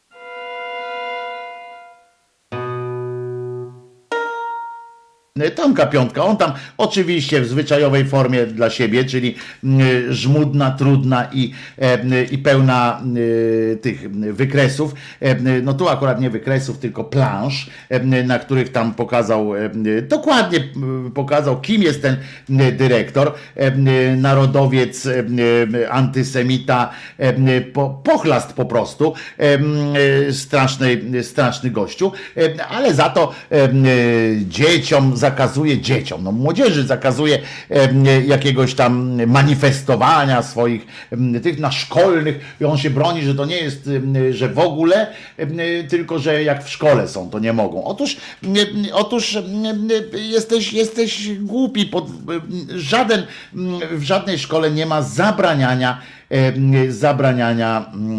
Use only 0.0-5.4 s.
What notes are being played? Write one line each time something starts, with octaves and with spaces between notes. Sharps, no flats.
B4 F5
B2
A#4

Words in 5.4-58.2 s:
Tomka Piątka. On tam oczywiście w zwyczajowej formie dla siebie, czyli żmudna, trudna i, i pełna y, tych wykresów. No tu akurat nie wykresów, tylko plansz, em, na których tam pokazał dokładnie pokazał, kim jest ten dyrektor. Narodowiec, em, antysemita, em, po, pochlast po prostu. Straszny, straszny gościu, ale za to em, dzieciom zakazuje, dzieciom, no młodzieży zakazuje jakiegoś tam manifestowania swoich tych na szkolnych i on się broni, że to nie jest, że w ogóle, tylko że jak w szkole są, to nie mogą. Otóż, otóż jesteś, jesteś głupi, pod, żaden, w żadnej szkole nie ma zabraniania e, zabraniania,